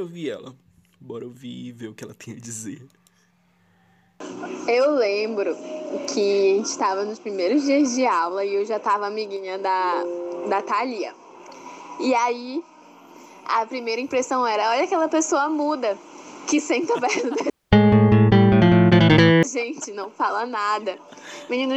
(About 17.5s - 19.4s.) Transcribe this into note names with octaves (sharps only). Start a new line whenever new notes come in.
A2 G#3
A2
A2
A2 G3
A2
F3
A2
A2 F3
E3
A2 D#3
E3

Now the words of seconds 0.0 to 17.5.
ouvir ela. Bora ouvir e ver o que ela tem a dizer. Eu lembro que a gente estava nos primeiros dias de aula e eu já estava amiguinha da, da Thalia. E aí a primeira impressão era: olha aquela pessoa muda que senta perto da